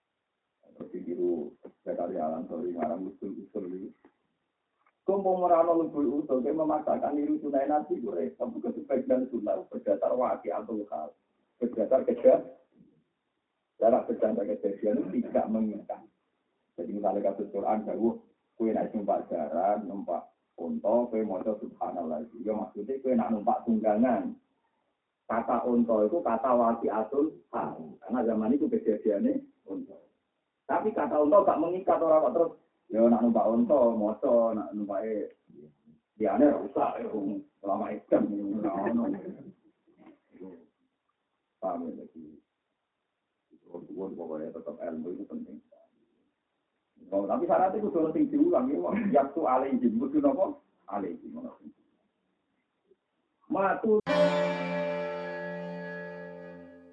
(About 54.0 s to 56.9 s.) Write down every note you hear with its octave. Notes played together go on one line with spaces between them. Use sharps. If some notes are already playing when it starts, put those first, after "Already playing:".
F2 D4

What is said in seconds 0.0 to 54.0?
Terus diru sekali alam sorry ngarang usul usul ini. Kumpul merano lebih usul, dia memaksakan diri tunai nabi, gue repot, bukan sebagian sunnah, berdasar waki atau hal berdasar kejadian. Darah berdasar kejadian tidak mengingat. Jadi misalnya kasus Quran, jauh, kue naik numpak jaran, numpak unta, kue mau subhanallah. Ya maksudnya kue nak numpak tunggangan. Kata unta itu kata wasi atul hal. Karena zaman itu kejadiannya unta. Tapi kata unta gak mengikat orang terus. Ya nak numpak unta, moco, nak numpak eh. Ya ini rusak, ya, selama lagi. Tuhan pokoknya tetap ilmu itu penting. Oh, tapi syaratnya itu sudah tinggi diulang ya, yaktu alaihim, kudu nopo alaihim. Matu